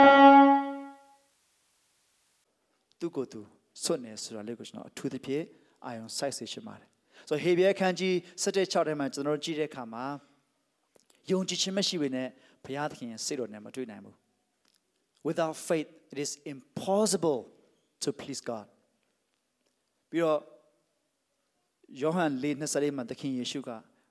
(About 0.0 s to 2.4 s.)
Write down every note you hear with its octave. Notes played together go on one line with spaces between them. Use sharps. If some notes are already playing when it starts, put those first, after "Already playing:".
Already playing: C#4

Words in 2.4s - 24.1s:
သူ့ကိုယ်သူဆွတ်နေဆိုတာလေးကိုကျွန်တော်အထူးသဖြင့်အာယုံစိုက်စေချင်ပါတယ် ဆိုတော့ဟေဘရဲခန်းကြီး7:6ထဲမှာကျွန်တော်တို့ကြည့်တဲ့အခါမှာ ယုံကြည်ခြင်းမရှိဘဲနဲ့ဘုရားသခင်ရဲ့စိတ်တော်နဲ့မတွေ့နိုင်ဘူး Without faith it is impossible to please God ပြီးတော့ ယောဟန်၄20မှာသခင်ယေရှုက